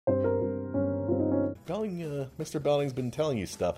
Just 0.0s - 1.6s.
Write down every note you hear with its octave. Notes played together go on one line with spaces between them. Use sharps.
G2 G3 C4 C5
A#4
G2 G3 C4
G2 G3 C4 C#4
G2 G3 C4 F4
D#4
C#4